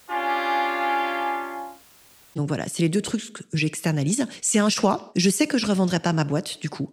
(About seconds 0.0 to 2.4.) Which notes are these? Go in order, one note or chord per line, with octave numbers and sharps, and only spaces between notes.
C#4 D4 F4 G4 F5 G#5